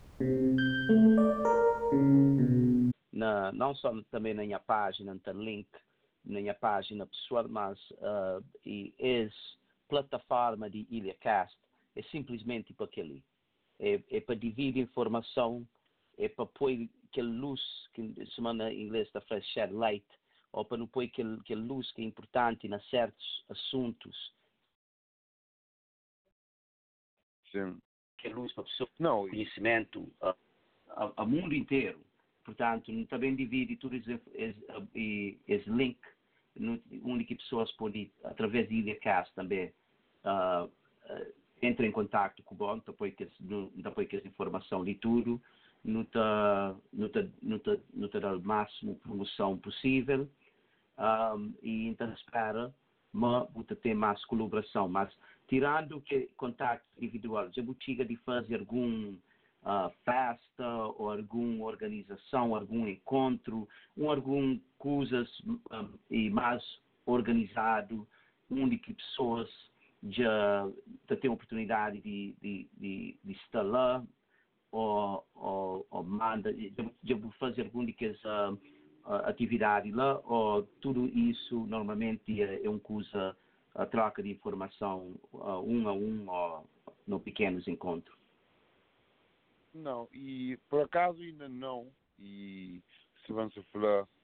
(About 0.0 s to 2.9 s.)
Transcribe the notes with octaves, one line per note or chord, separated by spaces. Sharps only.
C3
G6
A3
D5
A#4
C#3
B2